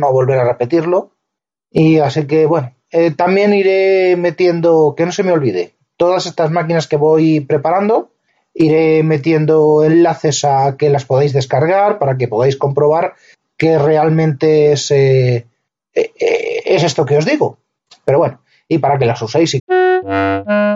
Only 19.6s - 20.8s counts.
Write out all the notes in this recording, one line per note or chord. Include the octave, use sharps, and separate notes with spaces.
F#4
G2
G#3